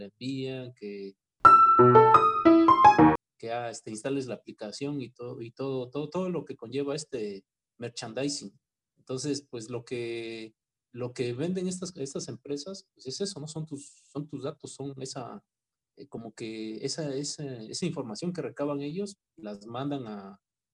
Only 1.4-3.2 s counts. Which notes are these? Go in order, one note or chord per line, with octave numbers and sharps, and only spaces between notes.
E6
B2
A4
D#6
E4
C6
G#5
D#2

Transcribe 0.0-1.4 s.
envían, que,